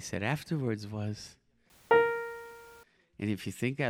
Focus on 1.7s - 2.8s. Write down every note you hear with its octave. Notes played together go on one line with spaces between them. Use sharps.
A#4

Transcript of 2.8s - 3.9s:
and if you think I